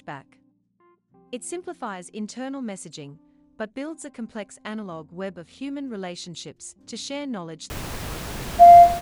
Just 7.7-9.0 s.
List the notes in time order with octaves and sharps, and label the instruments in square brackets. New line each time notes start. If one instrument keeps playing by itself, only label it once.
[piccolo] F5